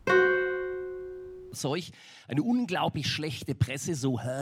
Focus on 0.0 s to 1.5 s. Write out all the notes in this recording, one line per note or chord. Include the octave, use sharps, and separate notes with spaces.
F#4 C5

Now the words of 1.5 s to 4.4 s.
Zeug. Eine unglaublich schlechte Presse, so,